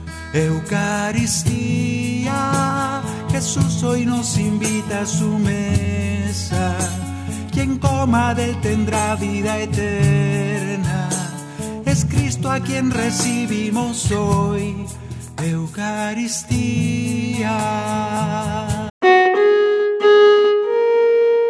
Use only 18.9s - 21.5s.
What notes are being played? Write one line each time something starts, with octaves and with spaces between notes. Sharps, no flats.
F#4
G#4
G#4
A#4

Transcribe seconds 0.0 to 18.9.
Eucaristía. Jesús hoy nos invita a su mesa. Quien coma de él tendrá vida eterna. Es Cristo a quien recibimos hoy Eucaristía.